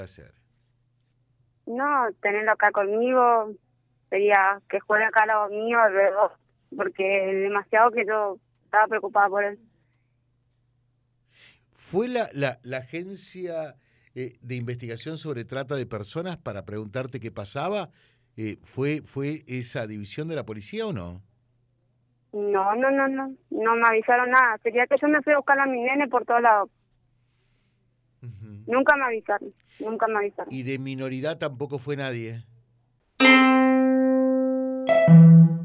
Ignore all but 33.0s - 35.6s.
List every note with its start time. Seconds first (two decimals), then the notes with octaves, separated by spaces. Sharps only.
33.20 C4 C6
34.89 E5
35.08 E3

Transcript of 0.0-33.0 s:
hacer? No, tenerlo acá conmigo, sería que juegue acá lado mío, alrededor porque demasiado que yo estaba preocupada por él. ¿Fue la, la, la agencia eh, de investigación sobre trata de personas para preguntarte qué pasaba? Eh, ¿fue, ¿Fue esa división de la policía o no? No, no, no, no. No me avisaron nada. Sería que yo me fui a buscar a mi nene por todos lados. Nunca me avisaron. Nunca me avisaron. ¿Y de minoridad tampoco fue nadie?